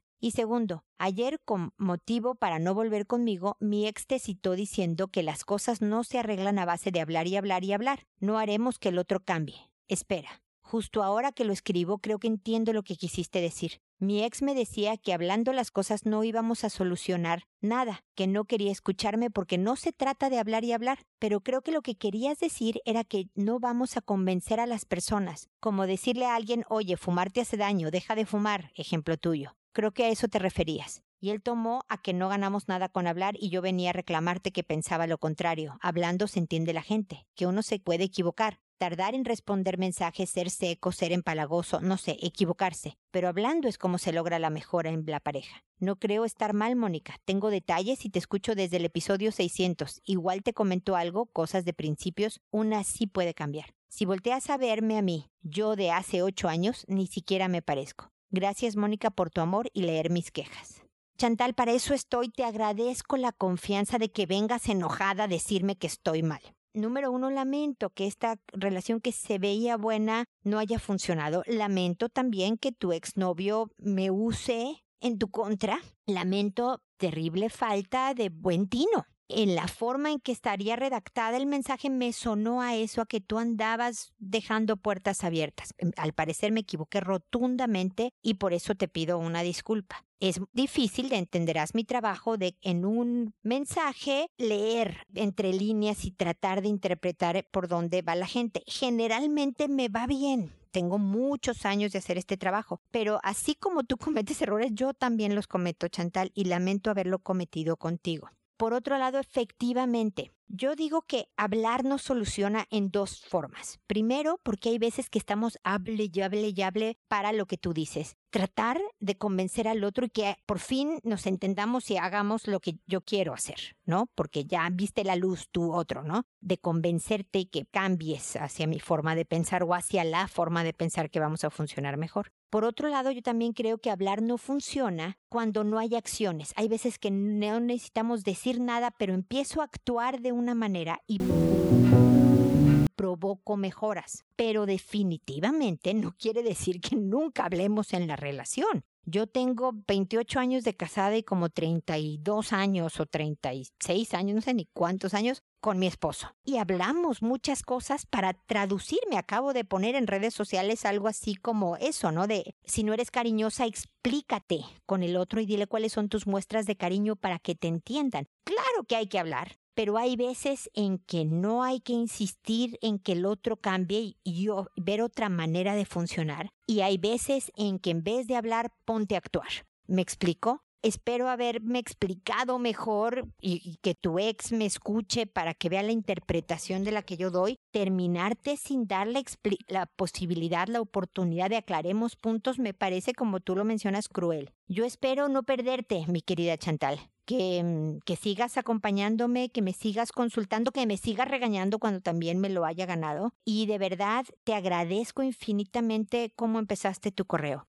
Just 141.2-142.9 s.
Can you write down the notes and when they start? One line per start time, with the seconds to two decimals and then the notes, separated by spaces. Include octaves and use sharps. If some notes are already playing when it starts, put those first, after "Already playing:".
Already playing: F#3 B3
141.30 E2
141.51 F#3
141.71 B2
141.92 B2
142.14 C#4
142.34 B2
142.54 D2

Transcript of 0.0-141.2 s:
Y segundo, ayer con motivo para no volver conmigo, mi ex te citó diciendo que las cosas no se arreglan a base de hablar y hablar y hablar. No haremos que el otro cambie. Espera. Justo ahora que lo escribo creo que entiendo lo que quisiste decir. Mi ex me decía que hablando las cosas no íbamos a solucionar nada, que no quería escucharme porque no se trata de hablar y hablar, pero creo que lo que querías decir era que no vamos a convencer a las personas, como decirle a alguien, oye, fumar te hace daño, deja de fumar, ejemplo tuyo. Creo que a eso te referías. Y él tomó a que no ganamos nada con hablar y yo venía a reclamarte que pensaba lo contrario. Hablando se entiende la gente, que uno se puede equivocar, tardar en responder mensajes, ser seco, ser empalagoso, no sé, equivocarse. Pero hablando es como se logra la mejora en la pareja. No creo estar mal, Mónica. Tengo detalles y te escucho desde el episodio 600. Igual te comento algo, cosas de principios, una sí puede cambiar. Si volteas a verme a mí, yo de hace ocho años, ni siquiera me parezco. Gracias, Mónica, por tu amor y leer mis quejas. Chantal, para eso estoy. Te agradezco la confianza de que vengas enojada a decirme que estoy mal número uno, lamento que esta relación que se veía buena no haya funcionado. Lamento también que tu exnovio me use en tu contra. Lamento terrible falta de buen tino en la forma en que estaría redactada el mensaje me sonó a eso, a que tú andabas dejando puertas abiertas. Em, al parecer me equivoqué rotundamente y por eso te pido una disculpa. Es difícil, entenderás mi trabajo de en un mensaje leer entre líneas y tratar de interpretar por dónde va la gente. Generalmente me va bien, tengo muchos años de hacer este trabajo, pero así como tú cometes errores, yo también los cometo, Chantal, y lamento haberlo cometido contigo. Por otro lado, efectivamente, yo digo que hablar nos soluciona en dos formas. Primero, porque hay veces que estamos hable y hable y hable para lo que tú dices. Tratar de convencer al otro y que por fin nos entendamos y hagamos lo que yo quiero hacer, ¿no? Porque ya viste la luz tú otro, ¿no? De convencerte y que cambies hacia mi forma de pensar o hacia la forma de pensar que vamos a funcionar mejor. Por otro lado, yo también creo que hablar no funciona cuando no hay acciones. Hay veces que no necesitamos decir nada, pero empiezo a actuar de una manera y